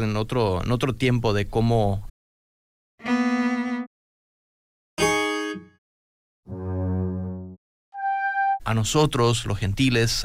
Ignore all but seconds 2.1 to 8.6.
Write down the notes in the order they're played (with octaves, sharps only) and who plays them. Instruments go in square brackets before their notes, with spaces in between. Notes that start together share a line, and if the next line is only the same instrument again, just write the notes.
[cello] A#3 B3
[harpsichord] D#4 G#4 C#6
[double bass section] F#2
[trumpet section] G5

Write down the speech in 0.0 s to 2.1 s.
en otro, en otro tiempo de cómo